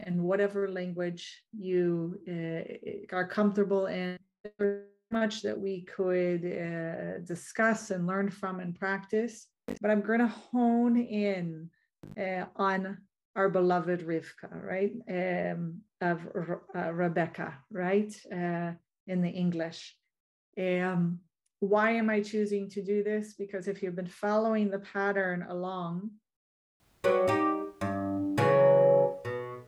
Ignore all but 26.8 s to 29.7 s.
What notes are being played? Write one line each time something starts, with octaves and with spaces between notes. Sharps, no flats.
F#3 G3 B4
D#4 G4
G2
C#3 E3 F#3
B2